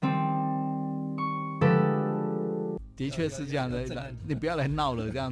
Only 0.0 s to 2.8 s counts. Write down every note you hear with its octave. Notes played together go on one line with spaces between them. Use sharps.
D#3 G3 C4
C#6
D3 F3 G#3 G4 A4 B4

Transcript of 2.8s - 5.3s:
的确是这样的，你不要来闹了这样。